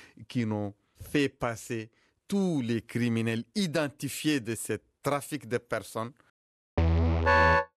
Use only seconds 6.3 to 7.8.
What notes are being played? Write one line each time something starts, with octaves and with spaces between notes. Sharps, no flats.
E2
B4 C#5 A5